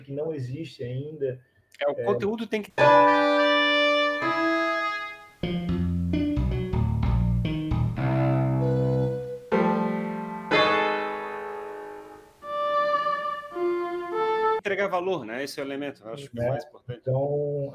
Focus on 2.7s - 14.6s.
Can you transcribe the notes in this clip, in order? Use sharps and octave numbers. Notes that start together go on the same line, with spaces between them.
D4 B4 G#5 A5
G4
D5
E4 G#4
F3
F2
D4
B1
F#3
D1
A#1
D#3
D#1
C2
B4
F3 G3 A3
G#1 G#4 A4 B4 D#5 C#6
D5
F4
A4